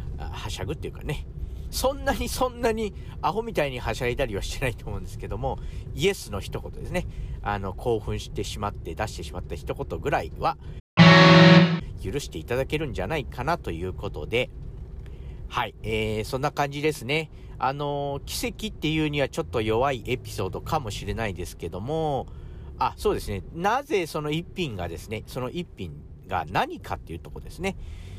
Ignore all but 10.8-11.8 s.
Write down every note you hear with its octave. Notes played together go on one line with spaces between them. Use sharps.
E3 F#3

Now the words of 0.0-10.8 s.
はしゃぐっていうかね、そんなにそんなにアホみたいにはしゃいだりはしてないと思うんですけども、イエスの一言ですね。あの、興奮してしまって出してしまった一言ぐらいは